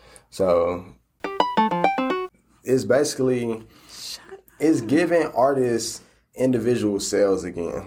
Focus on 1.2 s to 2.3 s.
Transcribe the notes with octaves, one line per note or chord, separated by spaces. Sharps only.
G4
B5
A3
F3
G5
C4
F#4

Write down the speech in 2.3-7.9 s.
it's basically it's giving artists individual sales again.